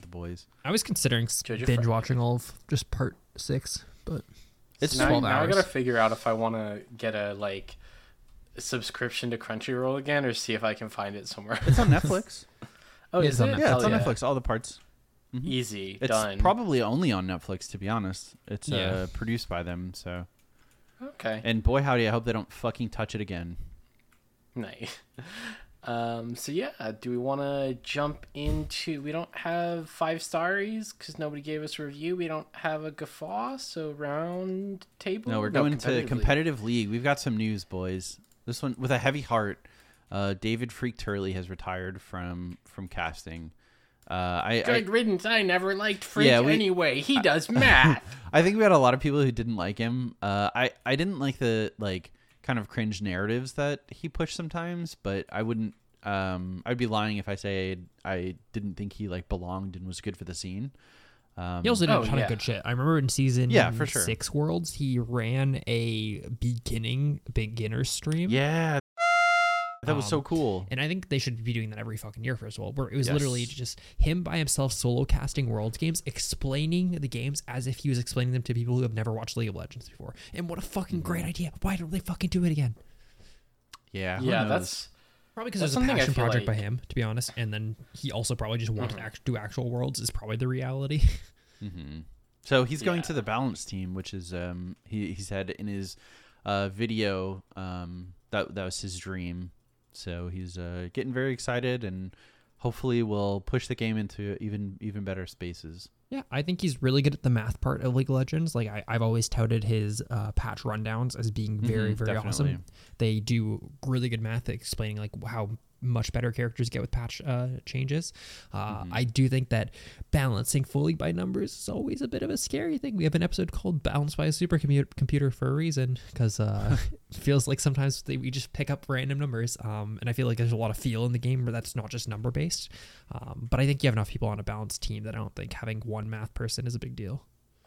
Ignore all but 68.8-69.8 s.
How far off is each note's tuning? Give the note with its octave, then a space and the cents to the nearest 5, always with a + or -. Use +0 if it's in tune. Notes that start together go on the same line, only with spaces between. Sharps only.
F5 -5 E6 -25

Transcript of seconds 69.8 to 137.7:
that was so Um, cool. And I think they should be doing that every fucking year, first of all, where it was Yes. literally just him by himself solo casting Worlds games, explaining the games as if he was explaining them to people who have never watched League of Legends before. And what a fucking Mm-hmm. great idea. Why don't they fucking do it again? Yeah, yeah, knows? that's Probably because That's there's a something passion project by like- Mm-hmm. him, to be honest. And then he also probably just wants to act- do actual worlds is probably the reality. So he's going Yeah. to the balance team, which is um he he said in his uh video um that that was his dream. So he's uh getting very excited and hopefully will push the game into even even better spaces. Yeah, I think he's really good at the math part of League of Legends. Like I, I've always touted his uh, patch rundowns as being very, Mhm, very definitely. awesome. They do really good math explaining like how much better characters get with patch uh, changes. Uh, Mm-hmm. I do think that balancing fully by numbers is always a bit of a scary thing. We have an episode called "Balanced by a Supercomputer" computer for a reason because uh, it feels like sometimes they, we just pick up random numbers, um, and I feel like there's a lot of feel in the game where that's not just number based. Um, but I think you have enough people on a balanced team that I don't think having one math person is a big deal.